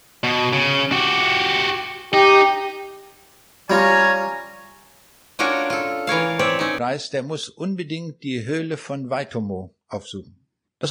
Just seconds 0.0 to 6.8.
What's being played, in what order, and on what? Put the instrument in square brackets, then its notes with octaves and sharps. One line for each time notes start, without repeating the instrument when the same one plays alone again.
[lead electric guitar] B2
C#3
F#4 G4
[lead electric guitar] D#4 [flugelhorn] G4
[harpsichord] G3 C#4 F4 [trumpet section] C#5 G#5 A#5
[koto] C#4 D4 F4 F#4 A#4 C#5
F4 A4
E3 A#4 C#5 F5
C4 C#5 D5 E5
C#4 D#4